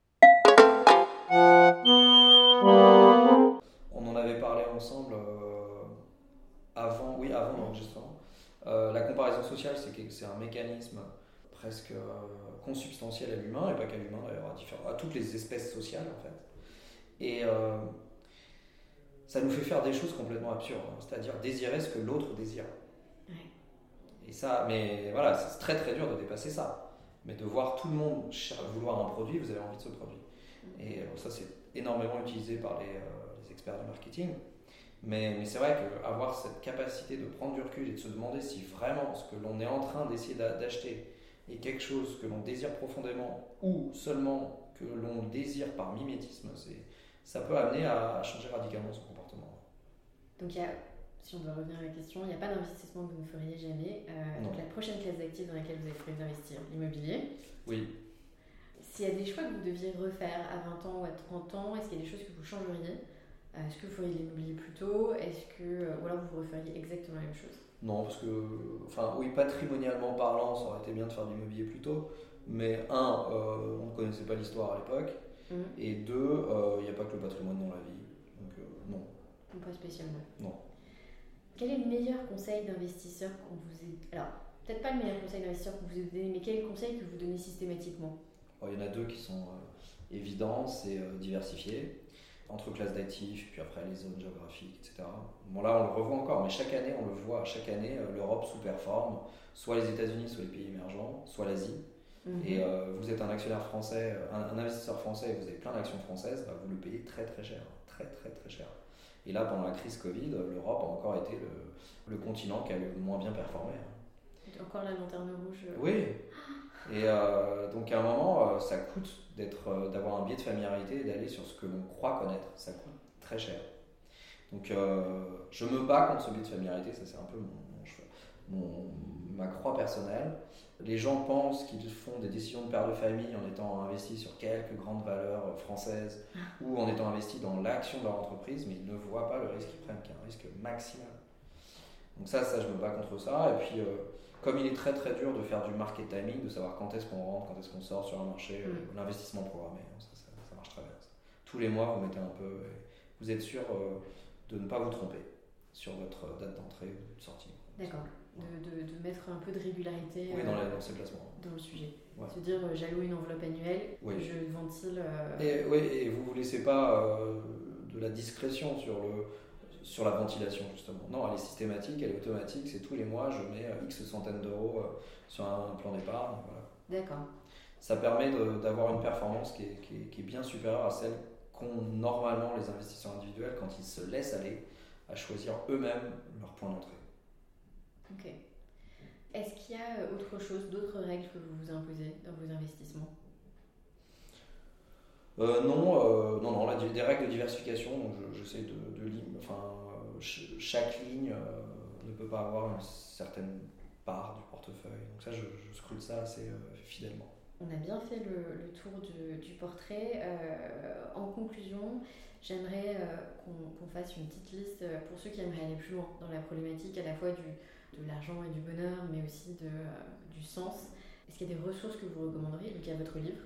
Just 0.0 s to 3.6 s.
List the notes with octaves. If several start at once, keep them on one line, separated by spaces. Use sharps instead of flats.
F5
G#3 C#5
A3 C4 B4
F3 G3 G#5
F3 F#5
B3 G7
G3 A#3 B3 B5
C4 G#4 A#4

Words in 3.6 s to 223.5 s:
On en avait parlé ensemble avant, oui, avant l'enregistrement. La comparaison sociale, c'est c'est un mécanisme presque consubstantiel à l'humain, et pas qu'à l'humain d'ailleurs, à, à toutes les espèces sociales en fait. Et euh, ça nous fait faire des choses complètement absurdes, hein, c'est-à-dire désirer ce que l'autre désire. Ouais. Et ça, mais voilà, c'est très très dur de dépasser ça. Mais de voir tout le monde vouloir un produit, vous avez envie de ce produit. Et euh, ça, c'est énormément utilisé par les, euh, les experts du marketing. Mais, mais c'est vrai qu'avoir cette capacité de prendre du recul et de se demander si vraiment ce que l'on est en train d'essayer d'a- d'acheter est quelque chose que l'on désire profondément ou seulement que l'on désire par mimétisme, ça peut amener à changer radicalement son comportement. Donc il y a, si on doit revenir à la question, il n'y a pas d'investissement que vous ne feriez jamais. Euh, donc la prochaine classe d'actifs dans laquelle vous avez prévu d'investir, l'immobilier. Oui, S'il y a des choix que vous deviez refaire à 20 ans ou à 30 ans, est-ce qu'il y a des choses que vous changeriez? Euh, Est-ce que vous feriez de l'immobilier plus tôt? Est-ce que, euh, ou alors vous referiez exactement la même chose? Non, parce que, enfin, oui, patrimonialement parlant, ça aurait été bien de faire de l'immobilier plus tôt. Mais un, euh, on ne connaissait pas l'histoire à l'époque. Mhm. Et deux, il n'y a pas que le patrimoine dans la vie. Donc, non. Pas spécialement Non. Quel est le meilleur conseil d'investisseur qu'on vous ait... Alors, peut-être pas le meilleur conseil d'investisseur qu'on vous ait donné, mais quel est le conseil que vous donnez systématiquement? Il y en a deux qui sont euh, évidents c'est euh, diversifier entre classes d'actifs, puis après les zones géographiques, etc. Bon, là, on le revoit encore, mais chaque année, on le voit, chaque année, euh, l'Europe sous-performe, soit les États-Unis, soit les pays émergents, soit l'Asie. Mhm. Et euh, vous êtes un actionnaire français, un, un investisseur français, et vous avez plein d'actions françaises, bah, vous le payez très très cher, très très très cher. Et là, pendant la crise Covid, l'Europe a encore été le, le continent qui a le moins bien performé. Encore la lanterne rouge. Oui. Et euh, donc à un moment, euh, ça coûte d'être, euh, d'avoir un biais de familiarité et d'aller sur ce que l'on croit connaître. Ça coûte très cher. Donc euh, je me bats contre ce biais de familiarité, ça c'est un peu mon, mon ma croix personnelle. Les gens pensent qu'ils font des décisions de père de famille en étant investis sur quelques grandes valeurs françaises ou en étant investis dans l'action de leur entreprise, mais ils ne voient pas le risque qu'ils prennent, qui est un risque maximal. Donc ça, ça, je me bats contre ça. Et puis, euh, comme il est très très dur de faire du market timing, de savoir quand est-ce qu'on rentre, quand est-ce qu'on sort sur un marché, euh, Mm. l'investissement programmé, hein, ça, ça, ça marche très bien. ça. Tous les mois, vous mettez un peu, et vous êtes sûr euh, de ne pas vous tromper sur votre date d'entrée ou de sortie. D'accord. De, de, de mettre un peu de régularité Oui, euh, dans, les- dans ces placements. dans le sujet. Ouais. Se dire, euh, j'alloue une enveloppe annuelle, Oui. je ventile. euh, Et, oui, et vous ne vous laissez pas euh, de la discrétion sur, le, sur la ventilation, justement. Non, elle est systématique, elle est automatique. C'est tous les mois, je mets euh, X centaines d'euros euh, sur un plan d'épargne. Voilà. D'accord. Ça permet d'avoir une performance qui est, qui est- qui est bien supérieure à celle qu'ont normalement les investisseurs individuels quand ils se laissent aller à choisir eux-mêmes leur point d'entrée. Ok. Est-ce qu'il y a euh, autre chose, d'autres règles que vous vous imposez dans vos investissements? Euh, non, euh, non, non, là, des règles de diversification, donc j'essaie de, de, enfin, chaque ligne ne peut pas avoir une certaine part du portefeuille. Donc ça, je, je scrute ça assez fidèlement. On a bien fait le, tour du, portrait. Euh, en conclusion, j'aimerais euh, qu'on fasse une petite liste euh, pour ceux qui aimeraient aller plus loin dans la problématique à la fois de l'argent et du bonheur, mais aussi du sens. Est-ce qu'il y a des ressources que vous recommanderiez Donc a votre livre.